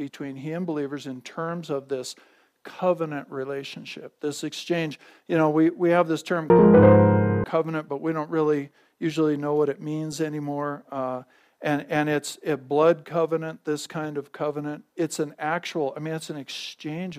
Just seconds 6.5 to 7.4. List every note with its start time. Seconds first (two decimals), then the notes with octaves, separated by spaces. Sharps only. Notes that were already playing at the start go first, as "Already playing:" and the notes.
Already playing: F3 A#4
6.59 G#3
6.74 G#2 B4
6.83 C5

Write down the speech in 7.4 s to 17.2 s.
covenant, but we don't really usually know what it means anymore. Uh, and and it's a blood covenant this kind of covenant. It's an actual i mean it's an exchange